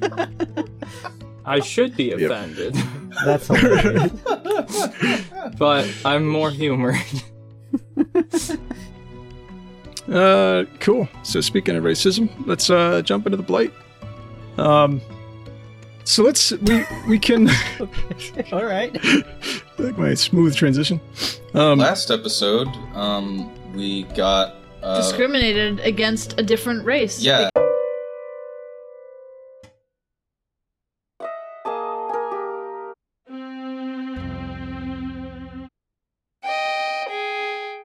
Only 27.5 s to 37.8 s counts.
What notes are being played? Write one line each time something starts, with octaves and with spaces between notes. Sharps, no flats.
B4 C5 D5
D#5 E5 F#5
A#3 G#4 D#5 A5
A#4 G#5
G4
C4
C2 F2
D#5 G5
G#4 G5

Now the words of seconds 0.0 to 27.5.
I should be offended, That's hilarious. but I'm more humored. Uh cool. So speaking of racism, let's uh jump into the blight. Um so let's we we can All right. like my smooth transition. Um Last episode, um, we got uh, Discriminated against a different race Yeah.